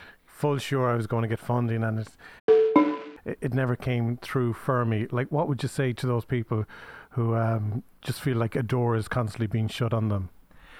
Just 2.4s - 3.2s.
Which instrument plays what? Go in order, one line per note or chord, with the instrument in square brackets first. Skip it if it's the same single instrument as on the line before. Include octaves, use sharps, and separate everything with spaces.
[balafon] A4
D4